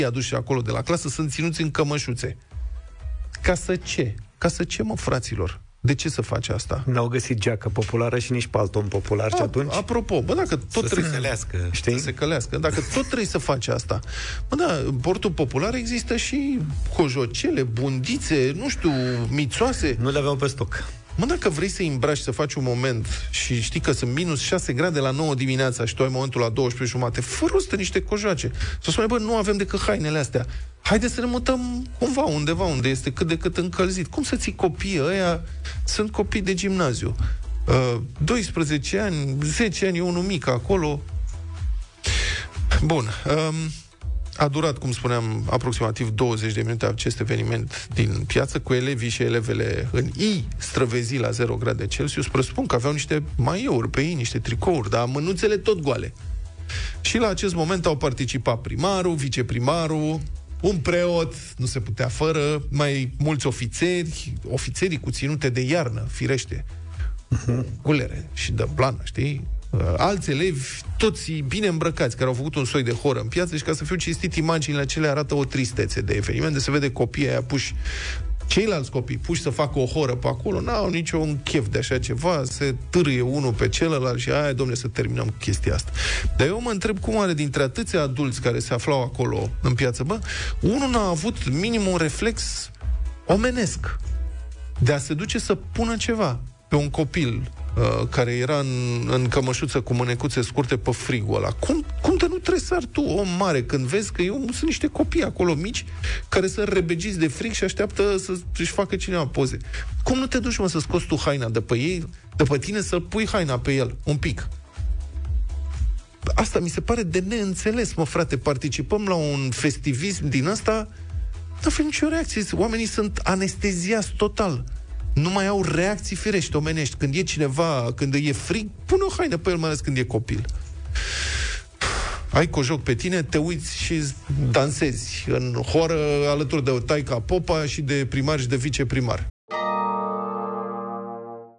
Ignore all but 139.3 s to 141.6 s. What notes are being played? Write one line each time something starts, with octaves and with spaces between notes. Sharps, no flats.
A#2 G3 A4 D#5 A#5 D6 D#6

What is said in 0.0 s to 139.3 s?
aduși acolo de la clasă sunt ținuți în cămășuțe. Ca să ce? Ca să ce, mă, fraților? De ce să faci asta? N-au găsit geacă populară și nici palton popular A, și atunci... Apropo, bă, dacă tot să trebuie se călească, știi? Să se călească. Dacă tot trebuie să faci asta, bă, da, în portul popular există și cojocele, bundițe, nu știu, mițoase. Nu le aveau pe stoc. Mă, dacă vrei să îmbraci, să faci un moment și știi că sunt minus 6 grade la 9 dimineața și tu ai momentul la 12 jumate, fă rost niște cojoace. Să spune, bă, nu avem decât hainele astea. Haide să ne mutăm cumva undeva unde este cât de cât încălzit. Cum să ții copiii ăia? Sunt copii de gimnaziu. Uh, 12 ani, 10 ani, e unul mic acolo. Bun. Um, A durat, cum spuneam, aproximativ 20 de minute acest eveniment din piață, cu elevii și elevele în I străvezi la 0 grade Celsius. Presupun că aveau niște maiouri pe ei, niște tricouri, dar mânuțele tot goale. Și la acest moment au participat primarul, viceprimarul, un preot, nu se putea fără, mai mulți ofițeri, ofițerii cu ținute de iarnă, firește, culere și de plană, știi? Uh, alți elevi, toți bine îmbrăcați, care au făcut un soi de horă în piață și ca să fiu cinstit, imaginile acelea arată o tristețe de eveniment, de se vede copiii aia puși ceilalți copii puși să facă o horă pe acolo, n-au niciun chef de așa ceva, se târâie unul pe celălalt și aia, domne, să terminăm cu chestia asta. Dar eu mă întreb cum are dintre atâția adulți care se aflau acolo în piață, bă, unul n-a avut minim un reflex omenesc de a se duce să pună ceva pe un copil uh, care era în, în cămășuță cu mânecuțe scurte pe frigul ăla. Cum, cum de nu trebuie să tu, om mare, când vezi că eu sunt niște copii acolo mici care sunt rebegiți de frig și așteaptă să își facă cineva poze. Cum nu te duci, mă, să scoți tu haina de pe ei, de pe tine, să pui haina pe el, un pic? Asta mi se pare de neînțeles, mă, frate. Participăm la un festivism din ăsta, nu avem nicio reacție. Oamenii sunt anesteziați total nu mai au reacții firești omenești. Când e cineva, când e frig, pune o haină pe el, mai ales când e copil. Ai cu joc pe tine, te uiți și dansezi în horă alături de taica popa și de primar și de viceprimar.